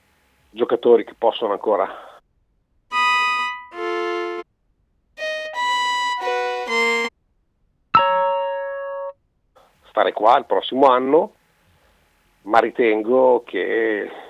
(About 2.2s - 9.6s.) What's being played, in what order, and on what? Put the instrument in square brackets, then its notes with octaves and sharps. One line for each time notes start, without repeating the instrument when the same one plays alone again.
[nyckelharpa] B5 D#6
F4 A4
[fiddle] D#5
B5
F#4 B4
A#3 C6
[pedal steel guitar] C#5 A#5 E6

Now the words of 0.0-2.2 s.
giocatori che possono ancora